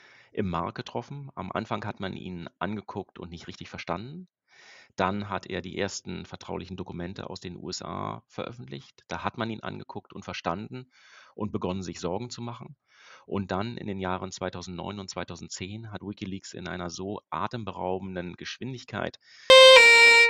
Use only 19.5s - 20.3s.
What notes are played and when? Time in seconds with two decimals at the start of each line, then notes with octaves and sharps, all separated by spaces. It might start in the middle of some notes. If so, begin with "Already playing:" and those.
Already playing: C5
19.77 A#4